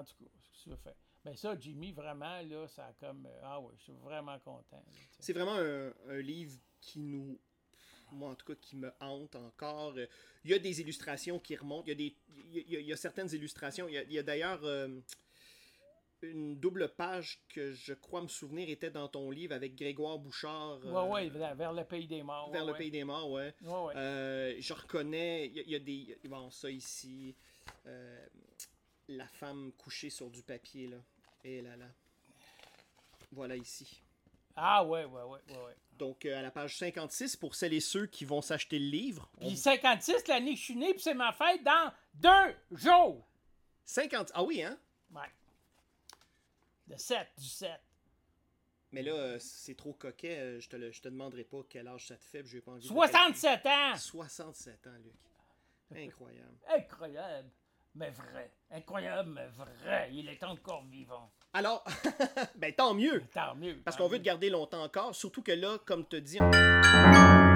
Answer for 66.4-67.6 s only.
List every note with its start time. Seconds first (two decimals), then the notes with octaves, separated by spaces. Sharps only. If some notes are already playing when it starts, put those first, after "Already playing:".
Already playing: F2
66.53 F6 A6 D7 F#7
66.83 F6 G#6 D7 F#7
66.93 F2
67.04 F#2
67.13 F2 D6 G#6 C#7
67.28 F#2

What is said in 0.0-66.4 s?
tout cas, ce que tu veux faire. Mais ça, Jimmy, vraiment, là, ça a comme, euh, ah ouais, je suis vraiment content. là, tu sais. C'est vraiment un, un livre qui nous moi en tout cas, qui me hante encore. Il y a des illustrations qui remontent. Il y a, des, il y a, il y a certaines illustrations. Il y a, d'ailleurs euh, une double page que je crois me souvenir était dans ton livre avec Grégoire Bouchard. euh, Ouais, vers, le pays des morts. Vers ouais, le ouais. pays des morts, ouais. Ouais, ouais. Euh, je reconnais, il y, y a des. Bon, ça ici. euh, la femme couchée sur du papier, là. Et là, là. Voilà ici. Ah, ouais, ouais, ouais, ouais. ouais. Donc, euh, à la page 56, pour celles et ceux qui vont s'acheter le livre. on- Puis 56, l'année que je suis né, puis c'est ma fête dans deux jours. 50. Ah oui, hein? Ouais. Le 7 du 7. Mais là, euh, c'est trop coquet. euh, Je te, le- je te demanderai pas quel âge ça te fait. puis J'ai pas envie de- 67 ans! 67 ans, Luc. Incroyable. Incroyable, mais vrai. Incroyable, mais vrai. Il est encore vivant. Alors, ben tant mieux. Tant mieux. Parce qu'on veut te garder longtemps encore, surtout que là, comme tu dit